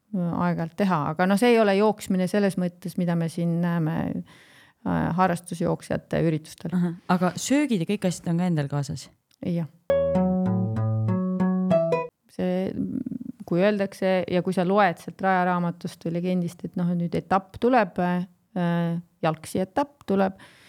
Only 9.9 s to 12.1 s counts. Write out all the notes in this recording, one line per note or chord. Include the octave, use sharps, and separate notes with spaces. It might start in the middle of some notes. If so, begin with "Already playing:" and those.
Already playing: E2 C#5
F#3
A2
A2
F#3
F#3
E3 E5
B4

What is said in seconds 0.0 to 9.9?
aeg-ajalt teha, aga noh, see ei ole jooksmine selles mõttes, mida me siin näeme harrastusjooksjate üritustel. aga söögid ja kõik asjad on ka endal kaasas? jah,